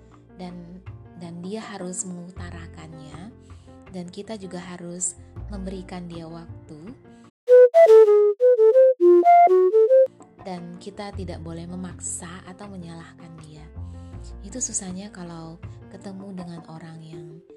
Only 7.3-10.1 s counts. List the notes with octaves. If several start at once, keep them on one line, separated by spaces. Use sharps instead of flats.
B4
E5
A4
G#4
B4
A4
C5
F4
F5
F#4
A4
C5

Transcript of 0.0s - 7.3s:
dan dan dia harus mengutarakannya dan kita juga harus memberikan dia waktu